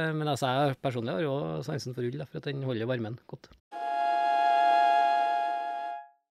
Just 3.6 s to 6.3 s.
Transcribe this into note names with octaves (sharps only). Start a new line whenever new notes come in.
F5 G#5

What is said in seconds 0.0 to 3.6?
men altså, jeg personlig har jo sansen for ull, da, for at den holder varmen godt.